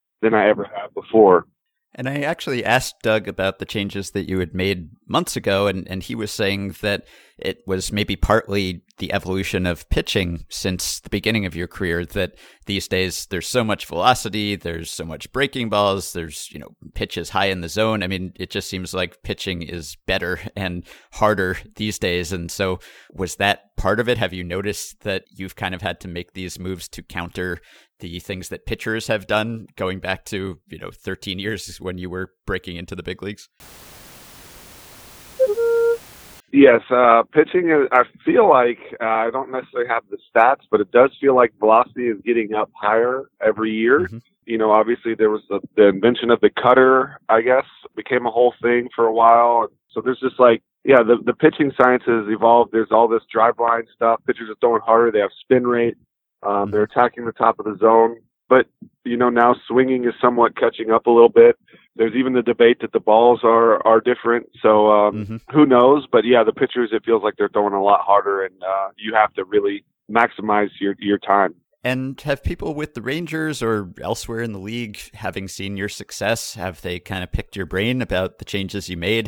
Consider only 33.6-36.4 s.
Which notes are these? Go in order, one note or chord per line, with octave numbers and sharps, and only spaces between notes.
C5
G#4
A#4